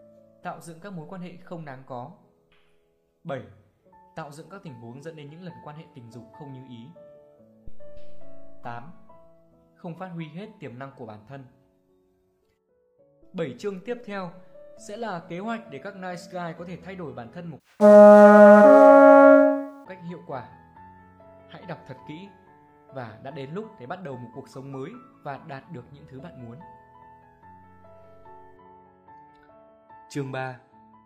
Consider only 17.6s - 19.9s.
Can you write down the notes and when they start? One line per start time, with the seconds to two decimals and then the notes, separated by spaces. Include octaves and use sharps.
17.82 G#3 D#5
18.64 C#4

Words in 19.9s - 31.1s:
cách hiệu quả. Hãy đọc thật kỹ và đã đến lúc để bắt đầu một cuộc sống mới và đạt được những thứ bạn muốn. Chương 3